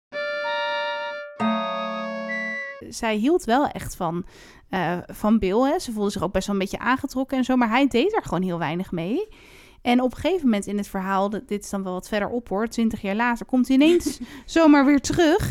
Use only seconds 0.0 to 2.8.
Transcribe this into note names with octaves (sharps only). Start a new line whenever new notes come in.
D5 F6
A#5
F#3 A3 C#5 F5 D#6
B6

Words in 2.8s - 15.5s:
Zij hield wel echt van, eh, van Bill. Hè. Ze voelde zich ook best wel een beetje aangetrokken en zo. Maar hij deed er gewoon heel weinig mee. En op een gegeven moment in het verhaal... Dit is dan wel wat verder op hoor. Twintig jaar later komt hij ineens zomaar weer terug.